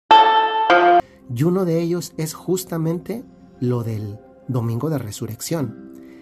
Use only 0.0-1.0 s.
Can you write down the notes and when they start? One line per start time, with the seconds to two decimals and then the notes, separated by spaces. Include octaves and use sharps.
0.11 A4
0.70 F3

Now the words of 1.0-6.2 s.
Y uno de ellos es justamente lo del domingo de resurrección.